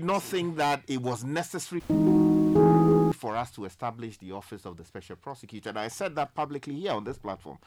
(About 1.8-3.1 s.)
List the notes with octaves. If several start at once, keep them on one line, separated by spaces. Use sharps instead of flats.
E3 G#3 C4 D#4
F#4
E3 A3 C4 G#4
G#4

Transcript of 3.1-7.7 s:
for us to establish the office of the special prosecutor. And I said that publicly here on this platform